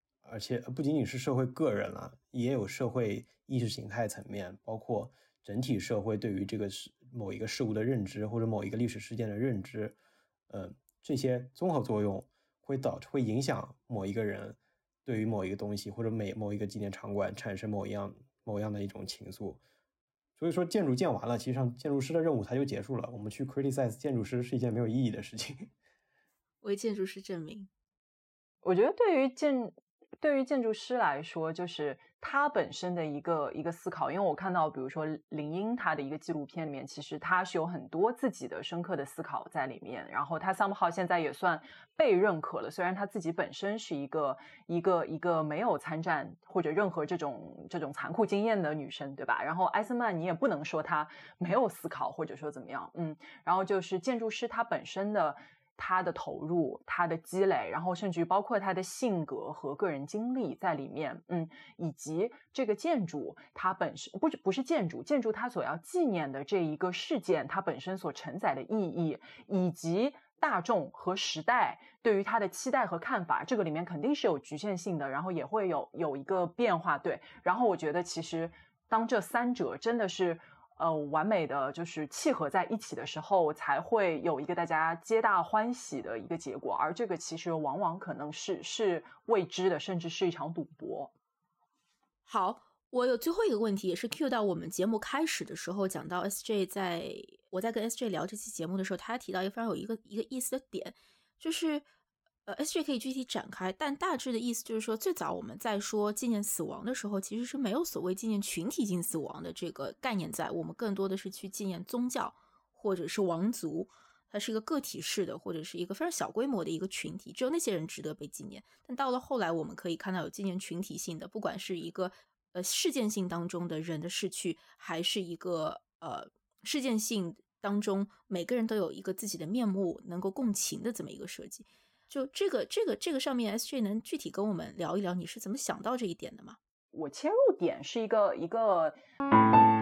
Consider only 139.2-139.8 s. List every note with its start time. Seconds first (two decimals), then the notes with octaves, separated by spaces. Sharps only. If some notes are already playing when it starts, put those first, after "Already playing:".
Already playing: C#4
139.32 A2 B5
139.53 A5